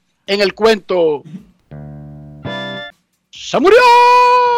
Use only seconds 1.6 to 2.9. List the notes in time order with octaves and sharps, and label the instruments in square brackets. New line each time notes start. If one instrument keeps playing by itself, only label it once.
[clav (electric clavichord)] D2
[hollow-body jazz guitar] C3 G3 B4 [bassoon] D4 [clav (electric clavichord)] E4 [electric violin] F5 A6